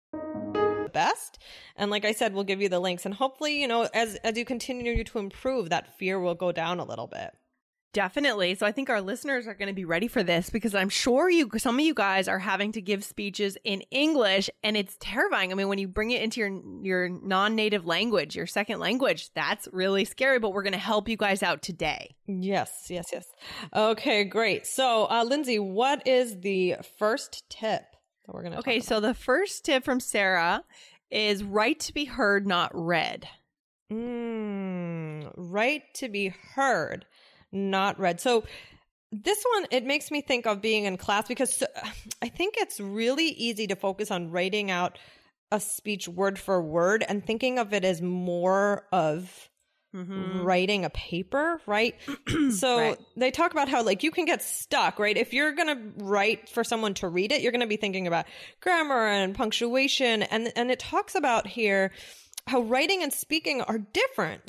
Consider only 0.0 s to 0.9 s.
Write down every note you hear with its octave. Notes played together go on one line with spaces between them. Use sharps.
D#4
G#2
D#4 G#4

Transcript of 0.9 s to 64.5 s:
best. And like I said, we'll give you the links and hopefully, you know, as, as you continue to improve, that fear will go down a little bit. Definitely. So I think our listeners are going to be ready for this because I'm sure you, some of you guys are having to give speeches in English and it's terrifying. I mean, when you bring it into your, your non-native language, your second language, that's really scary, but we're going to help you guys out today. Yes, yes, yes. Okay, great. So, uh, Lindsay, what is the first tip that we're going to Okay. So the first tip from Sarah is write to be heard, not read. Mm, write to be heard, not read. So this one, it makes me think of being in class because uh, I think it's really easy to focus on writing out a speech word for word and thinking of it as more of writing a paper, right? so Right. they talk about how like you can get stuck, right? If you're going to write for someone to read it, you're going to be thinking about grammar and punctuation and and it talks about here how writing and speaking are different.